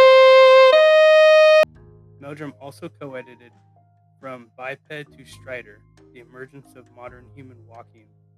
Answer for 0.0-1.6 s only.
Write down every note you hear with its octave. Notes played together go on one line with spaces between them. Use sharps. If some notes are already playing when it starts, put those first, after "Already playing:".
Already playing: C5
D#5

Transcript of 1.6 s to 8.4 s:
Meldrum also co edited From Biped to Strider The Emergence of Modern Human Walking